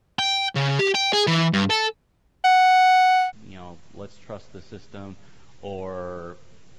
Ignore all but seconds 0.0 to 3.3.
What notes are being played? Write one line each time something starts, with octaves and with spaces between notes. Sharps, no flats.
G5
C#3
G4
G5
G#4
E3
G2
A4
F#5